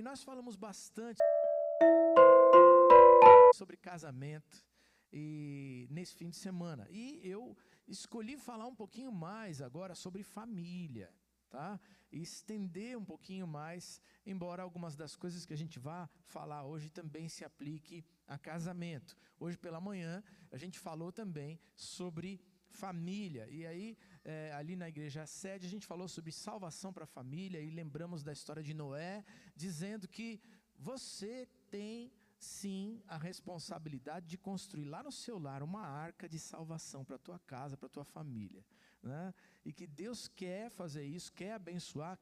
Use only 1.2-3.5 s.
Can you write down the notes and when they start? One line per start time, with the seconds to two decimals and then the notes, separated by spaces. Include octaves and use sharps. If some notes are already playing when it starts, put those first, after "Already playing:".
Already playing: D5 E5
1.44 D5
1.81 E4 E5
2.16 B4 C5 C6
2.53 F4 C5 C6
2.90 B4 D5 B5
3.22 A5
3.26 B4 B5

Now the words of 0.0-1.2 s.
nós falamos bastante